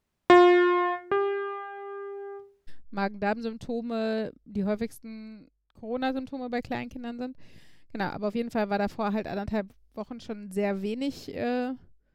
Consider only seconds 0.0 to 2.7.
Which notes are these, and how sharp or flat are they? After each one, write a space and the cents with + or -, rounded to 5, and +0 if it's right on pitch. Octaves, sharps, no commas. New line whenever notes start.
F4 +25
G4 +30